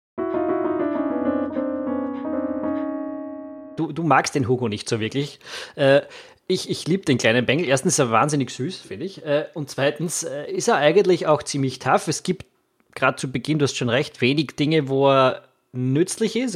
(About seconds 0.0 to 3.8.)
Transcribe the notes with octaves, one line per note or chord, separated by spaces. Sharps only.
E4 F#4
D#4 F4
E4 F#4
D#4 F4
D4 E4
C#4 D#4
B3 C#4
C4 D4
D#4
C4 D4
B3 C#4
D#4
C4 D4
C#4 D#4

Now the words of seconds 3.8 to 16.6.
Du, du magst den Hugo nicht so wirklich. Äh, ich, ich liebe den kleinen Bengel. Erstens ist er wahnsinnig süß, finde ich. Äh, und zweitens äh, ist er eigentlich auch ziemlich tough. Es gibt gerade zu Beginn, du hast schon recht, wenig Dinge, wo er nützlich ist.